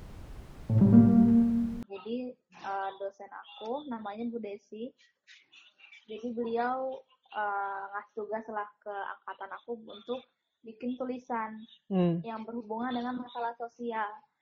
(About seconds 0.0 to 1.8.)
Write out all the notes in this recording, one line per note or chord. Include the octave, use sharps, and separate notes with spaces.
A2
G3
A#3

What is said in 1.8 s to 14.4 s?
Jadi uh, dosen aku namanya Bu Desi. Jadi beliau uh, ngasih tugas lah ke angkatan aku untuk bikin tulisan hmm. yang berhubungan dengan masalah sosial.